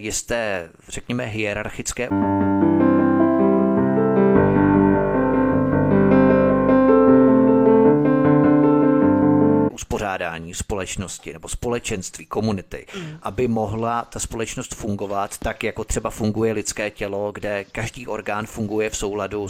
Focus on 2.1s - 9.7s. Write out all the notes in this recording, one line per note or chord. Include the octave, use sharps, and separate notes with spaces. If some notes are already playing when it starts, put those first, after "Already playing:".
Already playing: G2
G2
G2
E3
C4
C4
E4
G3
G3
C3
A4
G3
G1
G2
G3
G2
C4
C4
G1
G1
G3
C4
C4
C4
C4
A4
C3
A3
A4
A3
D3
C4
D3
D3
A4
C4
G2
D3
A3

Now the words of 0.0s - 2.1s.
jisté, řekněme, hierarchické